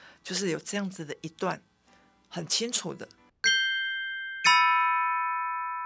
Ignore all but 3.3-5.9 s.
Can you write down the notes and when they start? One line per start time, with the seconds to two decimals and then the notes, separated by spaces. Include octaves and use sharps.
3.44 G6 C7 G7
4.44 B5 E6 A6 C#7 D#7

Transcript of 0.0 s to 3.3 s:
就是有这样子的一段很清楚的，